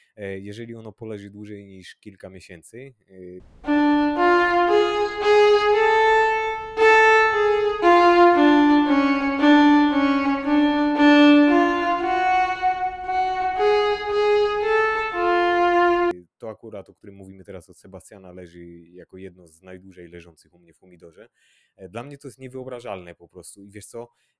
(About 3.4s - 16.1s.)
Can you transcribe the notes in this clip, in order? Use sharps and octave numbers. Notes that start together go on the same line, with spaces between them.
D4
F4
G#4
G#4
A4
A4
G#4
F4
D4
C#4
D4
C#4
D4
D4
F4
F#4
F#4
G#4
G#4
A4
F4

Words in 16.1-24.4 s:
to akurat, o którym mówimy teraz od Sebastiana, leży jako jedno z najdłużej leżących u mnie w humidorze. Dla mnie to jest niewyobrażalne po prostu i wiesz co,